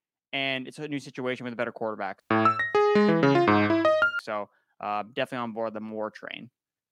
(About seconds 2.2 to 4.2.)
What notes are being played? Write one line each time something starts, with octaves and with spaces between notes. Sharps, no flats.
A2
E6
A#6
G#4
G#3
E3
C#3
F4
G#2
E4
D#5
F6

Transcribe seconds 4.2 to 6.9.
So uh, definitely on board the Moore train.